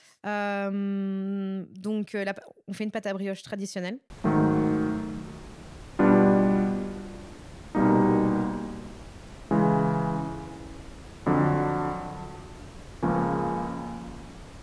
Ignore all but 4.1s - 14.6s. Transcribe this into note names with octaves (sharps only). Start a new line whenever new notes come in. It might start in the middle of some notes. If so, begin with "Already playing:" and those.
G#2 D#3 F#3 A3
B2 G3 B3 D4 F4
C2 B2 G3 A#3 D#4
C#3 E3 G#3
F2 D3 F#3
C#2 C#3 F3 A#3 C#4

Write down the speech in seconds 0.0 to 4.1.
Euh, donc on fait une pâte à brioche traditionnelle.